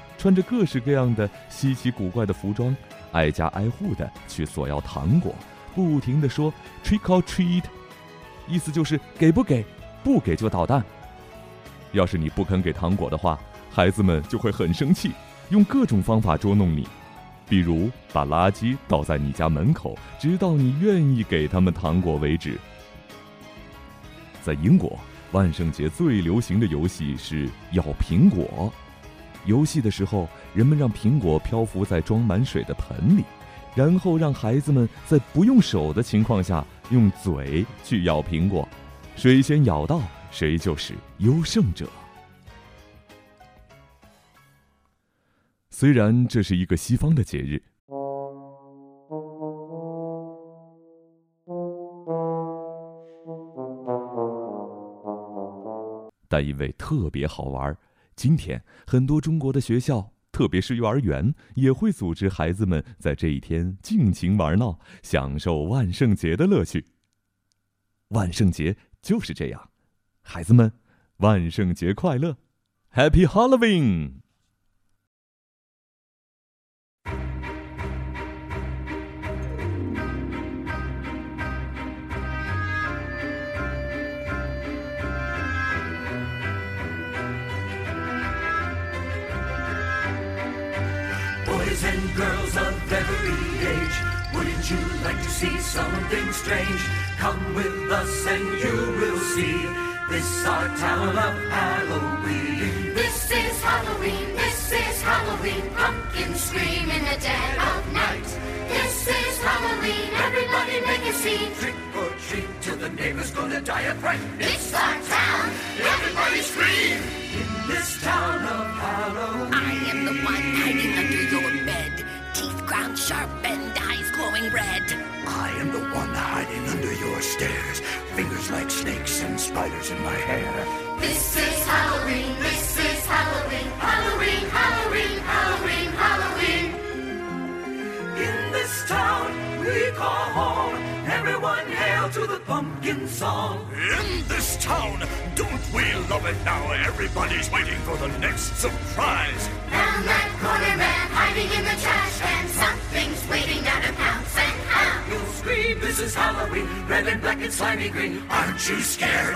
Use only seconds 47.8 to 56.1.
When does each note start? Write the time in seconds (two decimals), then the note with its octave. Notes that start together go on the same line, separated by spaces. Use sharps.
47.91 C#3
49.10 D#3
49.40 D#3
49.69 E3
51.48 F3
52.07 E3
53.26 E3
53.56 C3
53.87 B2
54.15 A#2
54.46 G#2
55.05 G#2
55.34 G2
55.64 A2